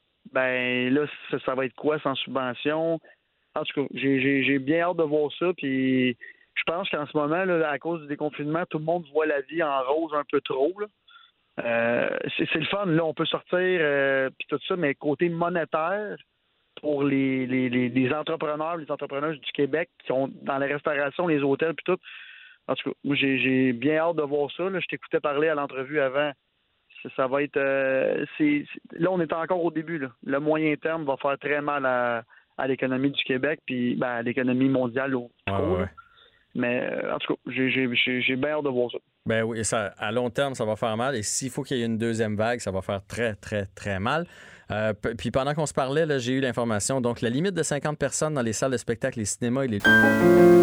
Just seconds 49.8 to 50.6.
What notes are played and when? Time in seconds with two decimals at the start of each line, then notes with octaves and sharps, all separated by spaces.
49.85 A2 G6
50.03 C#4
50.20 F3
50.37 F3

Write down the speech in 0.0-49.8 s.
ben là, ça, va être quoi sans subvention? En tout cas, j'ai bien hâte de voir ça. Puis je pense qu'en ce moment, là, à cause du déconfinement, tout le monde voit la vie en rose un peu trop. Euh, c'est le fun. Là, on peut sortir euh, puis tout ça, mais côté monétaire, pour les, les, les, entrepreneurs, les entrepreneurs du Québec qui sont dans la restauration, les hôtels puis tout, en tout cas, moi, j'ai bien hâte de voir ça. Je t'écoutais parler à l'entrevue avant. Ça, va être. Euh, là, on est encore au début. Le moyen terme va faire très mal à, l'économie du Québec, puis ben, à l'économie mondiale au Mais euh, en tout cas, j'ai bien hâte de voir ça. Ben oui, ça, à long terme, ça va faire mal. Et s'il faut qu'il y ait une deuxième vague, ça va faire très, très, très mal. Euh, puis pendant qu'on se parlait, j'ai eu l'information. Donc, la limite de 50 personnes dans les salles de spectacle, les cinémas et les